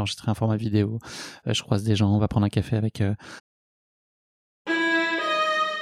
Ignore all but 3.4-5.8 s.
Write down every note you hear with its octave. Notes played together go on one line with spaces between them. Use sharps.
E4
D#5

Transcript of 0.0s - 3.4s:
enregistrer un format vidéo, je croise des gens, on va prendre un café avec un